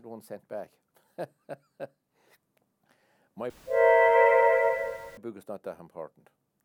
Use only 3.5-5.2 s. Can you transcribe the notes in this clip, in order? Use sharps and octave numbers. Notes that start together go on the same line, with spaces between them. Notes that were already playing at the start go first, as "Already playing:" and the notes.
A#4 C5 C#5 E5